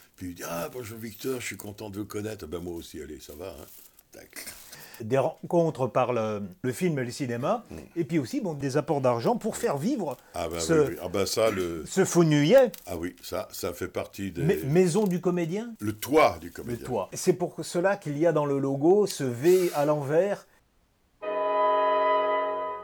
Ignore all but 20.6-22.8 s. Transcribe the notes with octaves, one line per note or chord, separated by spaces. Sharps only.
F#2 G#4 B4 D#5 B5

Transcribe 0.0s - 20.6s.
puis il dit Ah, bonjour Victor, je suis content de vous connaître. Ben moi aussi, allez, ça va. Hein des rencontres par le, film et le cinéma, mm. et puis aussi bon, des apports d'argent pour faire vivre ah ben, ce, Ah ben ça, le... ce Fenouillet. Ah oui, ça, ça fait partie des... maison du comédien Le toit du comédien. Le toit. C'est pour cela qu'il y a dans le logo ce V à l'envers.